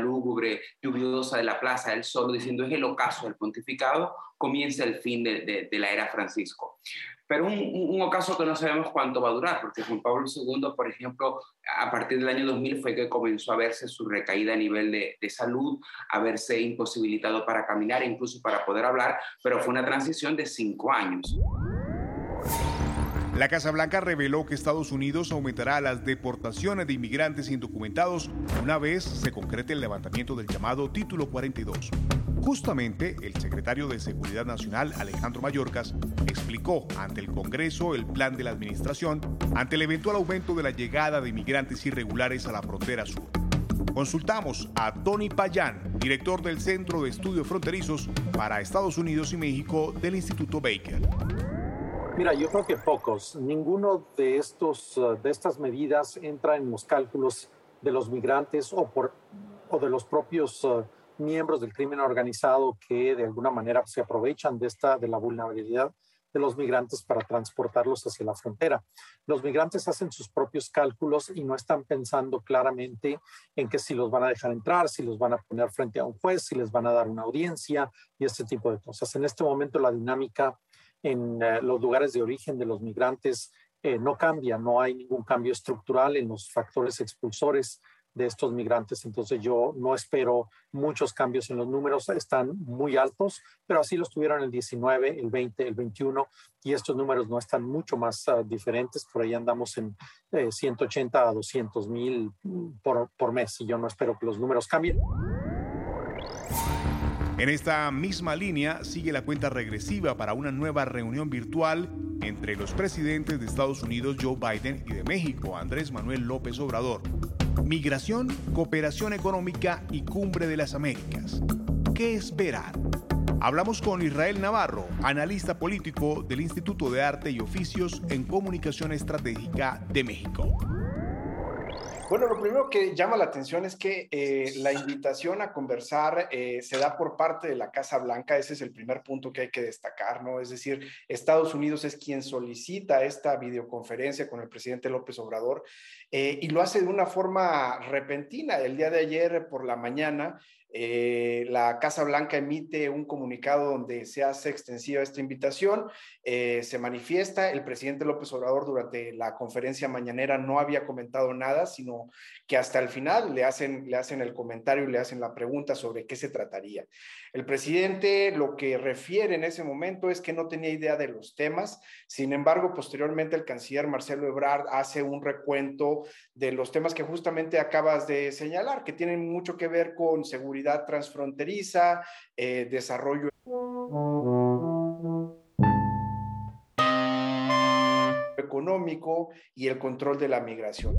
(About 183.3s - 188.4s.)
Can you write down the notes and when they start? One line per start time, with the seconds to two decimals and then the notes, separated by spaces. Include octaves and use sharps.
183.49 B3
183.91 D3
184.21 B2
184.59 E3
185.00 E3
185.59 C2 G#2 A5
186.79 C3 D#5
187.49 D5 C6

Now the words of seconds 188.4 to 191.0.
económico y el control de la migración.